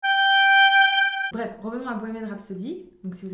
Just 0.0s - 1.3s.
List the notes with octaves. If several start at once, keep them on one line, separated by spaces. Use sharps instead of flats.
G5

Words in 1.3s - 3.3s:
bref, revenons à Bohemian Rhapsody. Donc si vous